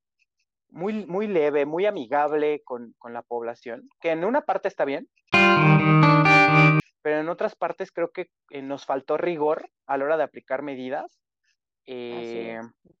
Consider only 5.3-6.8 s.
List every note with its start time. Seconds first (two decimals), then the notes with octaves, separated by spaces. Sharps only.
5.34 G3 F4
5.56 D#3
5.79 D#3
6.03 D4
6.25 D4 G4
6.48 D#3